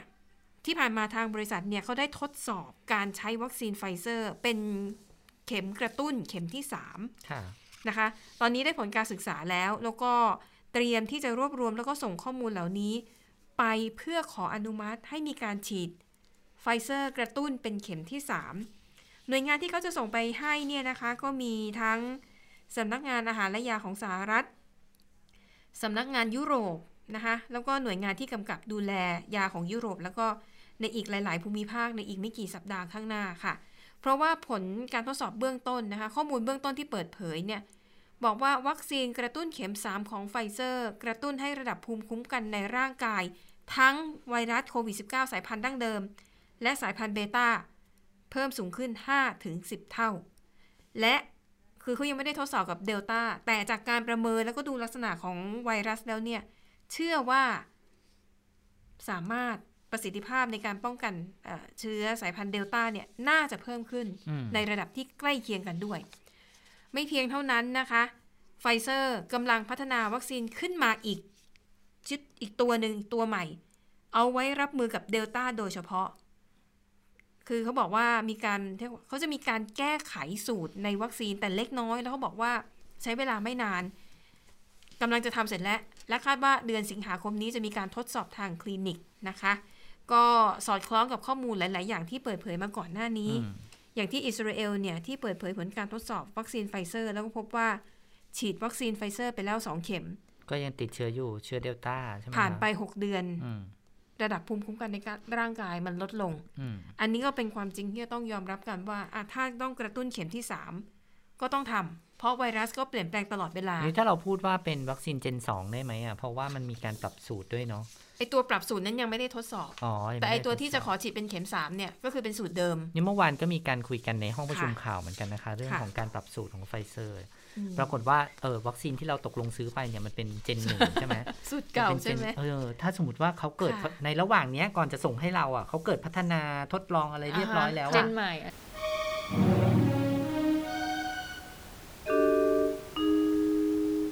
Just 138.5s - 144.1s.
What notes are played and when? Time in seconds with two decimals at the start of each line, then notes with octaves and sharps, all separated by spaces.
138.72 D#5 C#6 D6
139.27 G2 A#2 D#3 F#3
139.74 C#4
140.20 D#4
140.61 F#5 F#6 G6
141.02 F#6
142.06 D4 F#4 G4 A4 D#5
142.96 D#4 G#4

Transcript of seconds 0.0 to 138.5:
ที่ผ่านมาทางบริษัทเนี่ยเขาได้ทดสอบการใช้วัคซีนไฟเซอร์เป็นเข็มกระตุ้นเข็มที่ 3นะคะ ตอนนี้ได้ผลการศึกษาแล้ว แล้วก็เตรียมที่จะรวบรวมแล้วก็ส่งข้อมูลเหล่านี้ไปเพื่อขออนุมัติให้มีการฉีดไฟเซอร์กระตุ้นเป็นเข็มที่ 3 หน่วยงานที่เขาจะส่งไปให้เนี่ยนะคะ ก็มีทั้ง สำนักงานอาหารและยาของสหรัฐสำนักงานยุโรปนะคะแล้วก็หน่วยงานที่กำกับดูแลยาของยุโรป แล้วก็ในอีกหลาย ๆ ภูมิภาคในอีกไม่กี่สัปดาห์ข้างหน้าค่ะเพราะว่าผลการทดสอบเบื้องต้นนะคะ ข้อมูลเบื้องต้นที่เปิดเผยเนี่ย บอกว่าวัคซีนกระตุ้นเข็ม 3 ของไฟเซอร์ กระตุ้นให้ระดับภูมิคุ้มกันในร่างกาย ทั้ง ไวรัสโควิด -19 สายพันธุ์ดั้งเดิม และสายพันธุ์เบต้าเพิ่มสูงขึ้น 5-10 เท่า และคือเขายังไม่ได้ทดสอบกับเดลต้าแต่จากการประเมินแล้วก็ดูลักษณะของไวรัสแล้วเนี่ยเชื่อว่าสามารถประสิทธิภาพในการป้องกันเชื้อสายพันธุ์เดลต้าเนี่ยน่าจะเพิ่มขึ้นในระดับที่ใกล้เคียงกันด้วยไม่เพียงเท่านั้นนะคะไฟเซอร์กำลังพัฒนาวัคซีนขึ้นมาอีกชุดอีกตัวหนึ่งตัวใหม่เอาไว้รับมือกับเดลต้าโดยเฉพาะคือเขาบอกว่ามีการเขาจะมีการแก้ไขสูตรในวัคซีนแต่เล็กน้อย แล้วเขาบอกว่าใช้เวลาไม่นานกำลังจะทำเสร็จแล้วและคาดว่าเดือนสิงหาคมนี้จะมีการทดสอบทางคลินิกนะคะก็สอดคล้องกับข้อมูลหลาย ๆ อย่างที่เปิดเผยมาก่อนหน้านี้อย่างที่อิสราเอลเนี่ยที่เปิดเผยผลการทดสอบวัคซีนไฟเซอร์ แล้วก็พบว่าฉีดวัคซีนไฟเซอร์ไปแล้วสองเข็มก็ยังติดเชื้ออยู่เชื้อเดลต้าใช่ไหมผ่านไปหกเดือนระดับภูมิคุ้มกันในร่างกายมันลดลงอันนี้ก็เป็นความจริงที่ต้องยอมรับกันว่าถ้าต้องกระตุ้นเข็มที่สาม ก็ต้องทำเพราะไวรัสก็เปลี่ยนแปลงตลอดเวลานี่ถ้าเราพูดว่าเป็นวัคซีน gen สองได้ไหมอะ เพราะว่ามันมีการปรับสูตรด้วยเนาะไอ ตัวปรับสูตรนั้นยังไม่ได้ทดสอบอ แต่ไอตัวที่จะขอฉีดเป็นเข็มสามเนี่ยก็คือเป็นสูตรเดิมนี่เมื่อวานก็มีการคุยกันในห้องประชุมข่าวเหมือนกันนะคะ เรื่องของการปรับสูตรของไฟเซอร์ ปรากฏว่าเออวัคซีนที่เราตกลงซื้อไปเนี่ยมันเป็น gen หนึ่งใช่ไหม สูตรเก่าใช่ไหมเออถ้าสมมติว่าเขาเกิดในระหว่างเนี้ยก่อนจะส่งให้เราอะเขาเกิดพัฒนาทดลองอะไรเรียบร้อยแล้วเจนใหม่